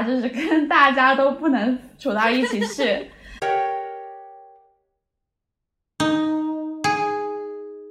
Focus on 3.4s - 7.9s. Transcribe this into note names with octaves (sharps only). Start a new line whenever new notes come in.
G4 A#4 C#5 D#5 F#5 G5
D#4
G#4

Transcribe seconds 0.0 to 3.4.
就是跟大家都不能处到一起去，